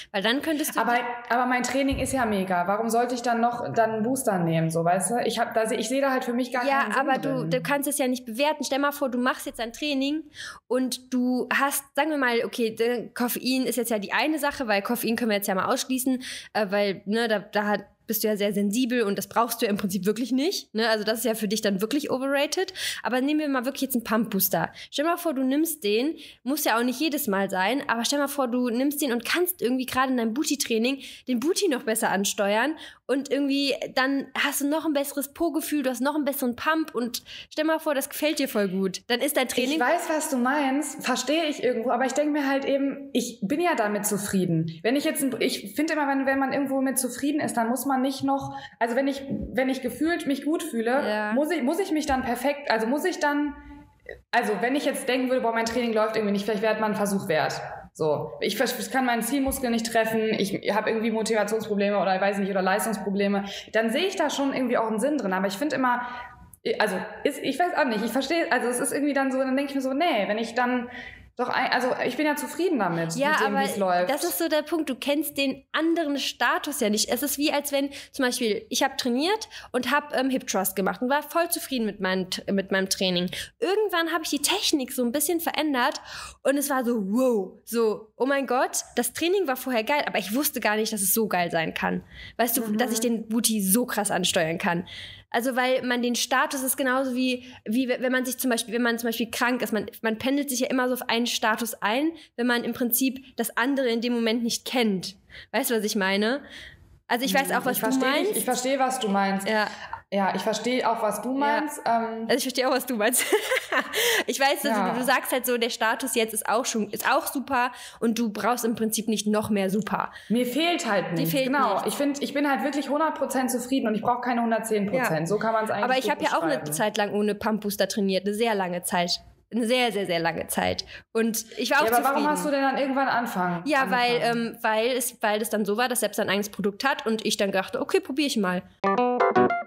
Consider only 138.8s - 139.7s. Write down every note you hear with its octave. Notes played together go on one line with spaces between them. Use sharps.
G3 D5
B3
G4 A4 B4 C5 F5
G2 B2 B3 F#4
F5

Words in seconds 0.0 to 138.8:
Weil dann könntest du. Aber, aber mein Training ist ja mega. Warum sollte ich dann noch dann einen Booster nehmen, so weißt du? Ich habe da ich sehe da halt für mich gar Ja, keinen Sinn aber du, du kannst es ja nicht bewerten. Stell mal vor, du machst jetzt ein Training und du hast, sagen wir mal, okay, Koffein ist jetzt ja die eine Sache, weil Koffein können wir jetzt ja mal ausschließen, äh, weil, ne, da, da hat, bist du ja sehr sensibel und das brauchst du ja im Prinzip wirklich nicht. Ne? Also das ist ja für dich dann wirklich overrated. Aber nehmen wir mal wirklich jetzt einen Pump-Booster. Stell mal vor, du nimmst den, muss ja auch nicht jedes Mal sein, aber stell mal vor, du nimmst den und kannst irgendwie gerade in deinem Booty-Training den Booty noch besser ansteuern und irgendwie dann hast du noch ein besseres Po-Gefühl, du hast noch einen besseren Pump und stell mal vor, das gefällt dir voll gut. Dann ist dein Training Ich weiß, was du meinst, verstehe ich irgendwo, aber ich denke mir halt eben, ich bin ja damit zufrieden. Wenn ich jetzt, ich finde immer, wenn, wenn man irgendwo mit zufrieden ist, dann muss man nicht noch, also wenn ich, wenn ich gefühlt mich gut fühle, Ja. muss ich, muss ich mich dann perfekt, also muss ich dann, also wenn ich jetzt denken würde, boah, mein Training läuft irgendwie nicht, vielleicht wäre mal ein Versuch wert. So, ich, ich kann meinen Zielmuskel nicht treffen, ich habe irgendwie Motivationsprobleme oder ich weiß nicht, oder Leistungsprobleme, dann sehe ich da schon irgendwie auch einen Sinn drin. Aber ich finde immer, also ist, ich weiß auch nicht, ich verstehe, also es ist irgendwie dann so, dann denke ich mir so, nee, wenn ich dann, Doch, also ich bin ja zufrieden damit, ja, mit dem, wie es läuft. das ist so der Punkt. Du kennst den anderen Status ja nicht. Es ist wie, als wenn zum Beispiel ich habe trainiert und habe ähm, Hip Thrust gemacht und war voll zufrieden mit, mein, mit meinem Training. Irgendwann habe ich die Technik so ein bisschen verändert und es war so wow, so oh mein Gott, das Training war vorher geil, aber ich wusste gar nicht, dass es so geil sein kann. Weißt du, dass ich den Booty so krass ansteuern kann. Also weil man den Status ist genauso wie, wie wenn man sich zum Beispiel, wenn man zum Beispiel krank ist, man, man pendelt sich ja immer so auf einen Status ein, wenn man im Prinzip das andere in dem Moment nicht kennt. Weißt du, was ich meine? Also ich weiß auch, was ich du verstehe meinst. Dich, ich verstehe, was du meinst. Ja. Ja, ich verstehe auch, was du meinst. Ähm, Also ich verstehe auch, was du meinst. ich weiß, also Ja. du, du sagst halt so, der Status jetzt ist auch schon, ist auch super und du brauchst im Prinzip nicht noch mehr super. mir fehlt halt nicht. fehlt genau. nichts. Ich finde, ich bin halt wirklich 100% zufrieden und ich brauche keine 110%. Ja. So kann man es eigentlich Aber ich habe ja auch eine. Zeit lang ohne Pumpbooster trainiert, eine sehr lange Zeit. Eine sehr, sehr, sehr lange Zeit. Und ich war auch Ja, aber zufrieden. warum hast du denn dann irgendwann anfangen? Ja, weil, angefangen? ähm, weil, es, weil es dann so war, dass selbst sein eigenes Produkt hat und ich dann dachte, okay, probiere ich mal.